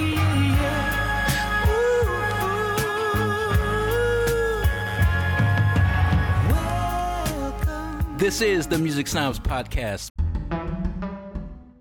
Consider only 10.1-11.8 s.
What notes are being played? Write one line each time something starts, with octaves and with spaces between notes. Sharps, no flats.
E2
D3
E3
F#3
F#3
G3
B3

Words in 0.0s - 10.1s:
This is the Music Snobs Podcast.